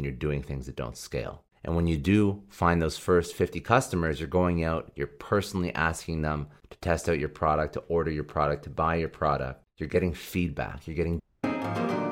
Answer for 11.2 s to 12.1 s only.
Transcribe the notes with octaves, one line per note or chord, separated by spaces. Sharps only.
C4 C#4 D#4 G#4
G#2 F3
E3 F3 G3 G#3 A#3
A#2 D3 D#3 F#3 D5